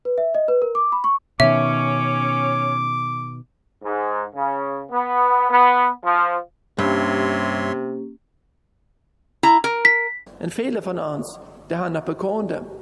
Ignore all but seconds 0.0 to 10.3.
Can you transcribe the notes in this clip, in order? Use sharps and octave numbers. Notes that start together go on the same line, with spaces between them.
B4
E5
D#5
B4
A#4
D6
B5
C#6
B2 D#3 C#4 C#5 E5 D6
G#2
C#3
B3
B3
F3
G2 C3 A#3 C#4 G4 C#5 E5 C6
E4 A#5
A#4
B6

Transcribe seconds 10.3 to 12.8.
Und viele von uns, die haben noch Bekannte,